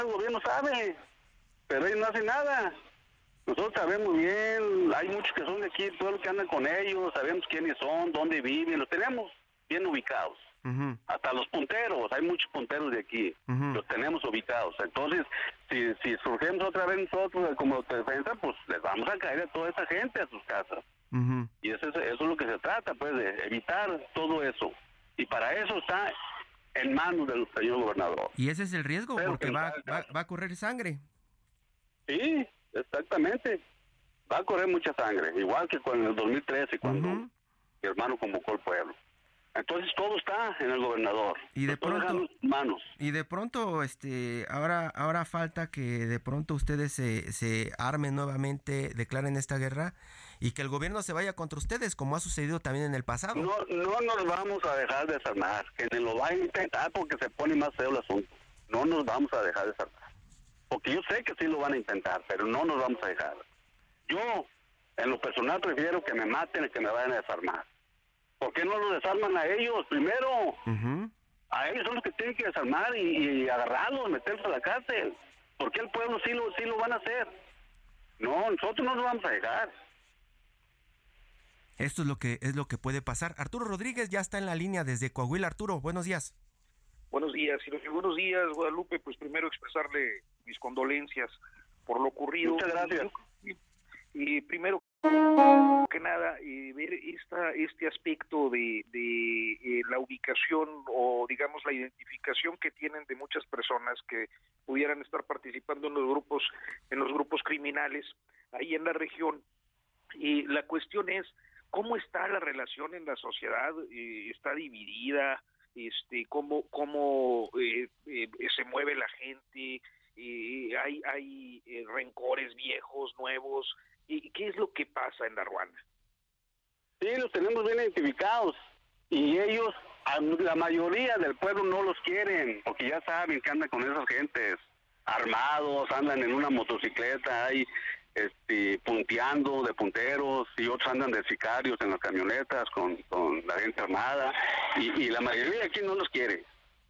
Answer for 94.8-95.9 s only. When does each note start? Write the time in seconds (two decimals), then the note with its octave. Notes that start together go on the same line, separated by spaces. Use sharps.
95.04 D#4
95.37 C#4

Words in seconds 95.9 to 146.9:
que nada, eh, ver esta, este aspecto de, de eh, la ubicación o, digamos, la identificación que tienen de muchas personas que pudieran estar participando en los grupos, en los grupos criminales ahí en la región. Y la cuestión es, ¿cómo está la relación en la sociedad? Eh, ¿Está dividida? Este, ¿Cómo, cómo se mueve la gente? hay hay rencores viejos, nuevos, ¿Y qué es lo que pasa en la Ruana? Sí, los tenemos bien identificados y ellos, la mayoría del pueblo no los quieren porque ya saben que andan con esas gentes armados, andan en una motocicleta, hay este, punteando de punteros y otros andan de sicarios en las camionetas con, con la gente armada y, y la mayoría aquí no los quiere.